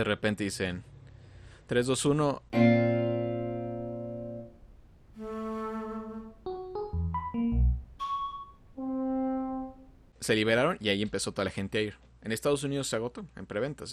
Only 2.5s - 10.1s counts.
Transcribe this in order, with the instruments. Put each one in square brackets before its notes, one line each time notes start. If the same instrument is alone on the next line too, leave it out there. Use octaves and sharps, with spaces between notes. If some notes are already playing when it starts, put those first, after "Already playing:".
[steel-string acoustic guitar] A#2 C4 F4
[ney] A3
[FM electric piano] F#4
G#4
E2
B5
A#3
B1
[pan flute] C#6
[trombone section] C4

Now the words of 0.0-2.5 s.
repente, dicen 3, 2, 1,